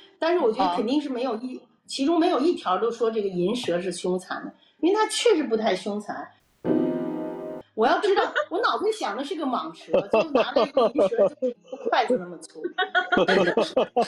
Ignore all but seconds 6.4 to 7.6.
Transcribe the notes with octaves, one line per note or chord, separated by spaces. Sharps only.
D#3 F3 B3 C4 D#4 G4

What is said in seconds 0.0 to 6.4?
但是我觉得肯定是没有一，其中没有一条都说这个银蛇是凶残的，因为它确实不太凶残。